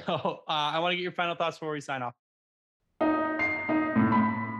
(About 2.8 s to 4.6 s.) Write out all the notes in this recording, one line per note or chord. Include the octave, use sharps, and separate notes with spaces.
D#4
C7
D#4
A2
B5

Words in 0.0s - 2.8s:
So uh, I want to get your final thoughts before we sign off.